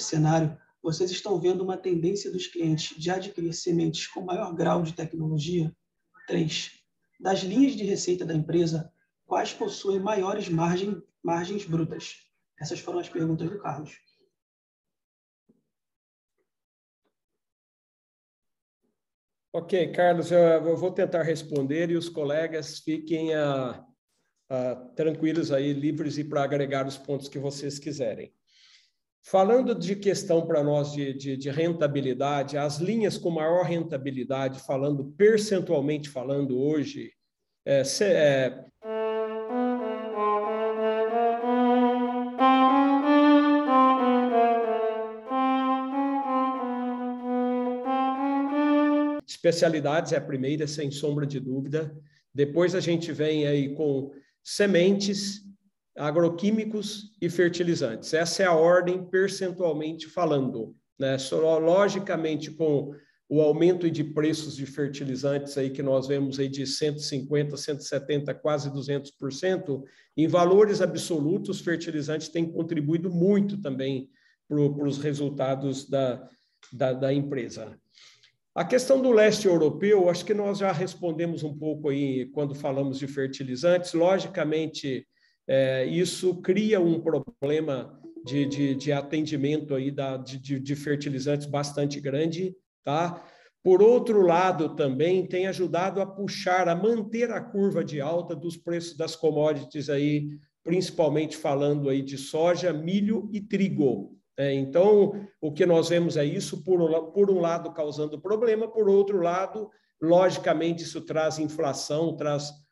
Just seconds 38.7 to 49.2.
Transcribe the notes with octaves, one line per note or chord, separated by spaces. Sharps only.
A3
B3
A3
G#3
A3
A3
A#3
B3
C4
C#4
D4
C4
B3
A#3
A3
C4
C#4
C4
B3
B3
C4
C#4
D4